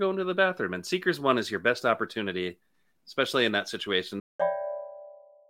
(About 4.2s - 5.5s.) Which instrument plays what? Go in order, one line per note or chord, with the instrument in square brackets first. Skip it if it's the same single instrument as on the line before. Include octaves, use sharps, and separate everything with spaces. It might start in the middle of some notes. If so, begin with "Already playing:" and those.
[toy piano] C#5 D5 E5 G5 B5